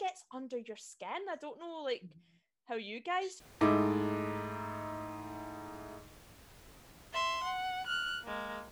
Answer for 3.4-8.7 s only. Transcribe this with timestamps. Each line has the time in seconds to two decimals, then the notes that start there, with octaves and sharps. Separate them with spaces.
3.61 G#2 A3 D#4 E4 D6
7.13 E5 C6
7.44 F#5
7.87 F6 F#6
8.24 G#3 A#3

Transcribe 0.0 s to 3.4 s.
gets under your skin. I don't know like how you guys